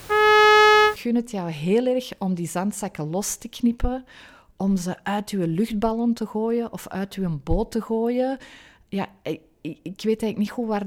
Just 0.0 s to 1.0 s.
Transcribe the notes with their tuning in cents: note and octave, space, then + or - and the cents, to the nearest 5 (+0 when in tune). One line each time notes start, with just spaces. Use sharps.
G#4 +40